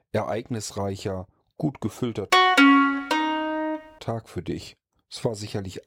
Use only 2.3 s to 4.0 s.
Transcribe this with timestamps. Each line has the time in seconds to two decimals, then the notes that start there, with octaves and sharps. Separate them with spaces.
2.32 F#4
2.57 C#4
3.11 D#4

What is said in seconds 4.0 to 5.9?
Tag für dich. Es war sicherlich